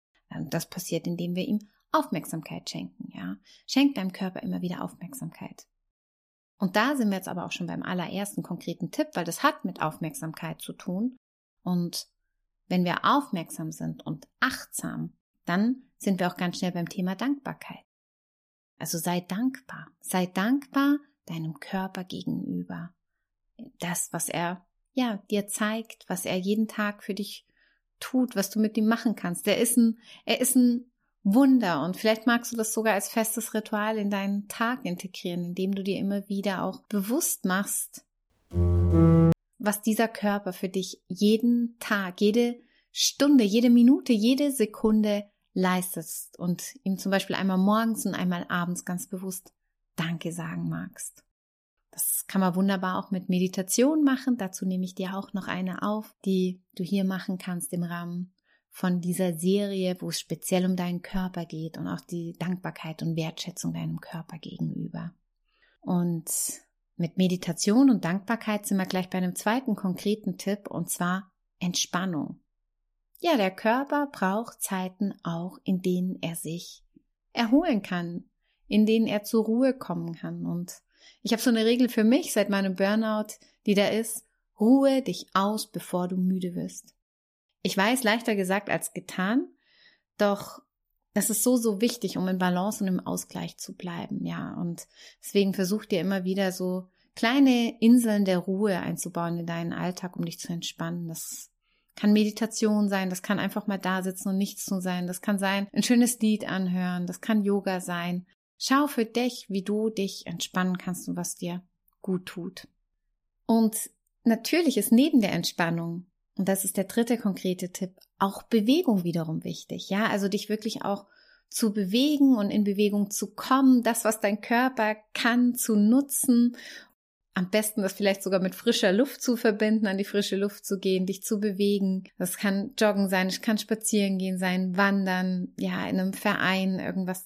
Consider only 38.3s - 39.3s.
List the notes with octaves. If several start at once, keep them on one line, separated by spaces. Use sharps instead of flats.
F2
E3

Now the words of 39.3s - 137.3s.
was dieser Körper für dich jeden Tag, jede Stunde, jede Minute, jede Sekunde leistest und ihm zum Beispiel einmal morgens und einmal abends ganz bewusst Danke sagen magst. Das kann man wunderbar auch mit Meditation machen. Dazu nehme ich dir auch noch eine auf, die du hier machen kannst im Rahmen von dieser Serie, wo es speziell um deinen Körper geht und auch die Dankbarkeit und Wertschätzung deinem Körper gegenüber. Und mit Meditation und Dankbarkeit sind wir gleich bei einem zweiten konkreten Tipp und zwar Entspannung. Ja, der Körper braucht Zeiten auch, in denen er sich erholen kann, in denen er zur Ruhe kommen kann. Und ich habe so eine Regel für mich seit meinem Burnout, die da ist, ruhe dich aus, bevor du müde wirst. Ich weiß, leichter gesagt als getan, doch das ist so, so wichtig, um in Balance und im Ausgleich zu bleiben, ja. Und deswegen versuch dir immer wieder so kleine Inseln der Ruhe einzubauen in deinen Alltag, um dich zu entspannen. Das kann Meditation sein, das kann einfach mal da sitzen und nichts tun sein, das kann sein, ein schönes Lied anhören, das kann Yoga sein. Schau für dich, wie du dich entspannen kannst und was dir gut tut. Und natürlich ist neben der Entspannung, und das ist der dritte konkrete Tipp, auch Bewegung wiederum wichtig. Ja, also dich wirklich auch zu bewegen und in Bewegung zu kommen, das, was dein Körper kann, zu nutzen am besten das vielleicht sogar mit frischer Luft zu verbinden, an die frische Luft zu gehen, dich zu bewegen. Das kann Joggen sein, es kann spazieren gehen sein, wandern, ja, in einem Verein irgendwas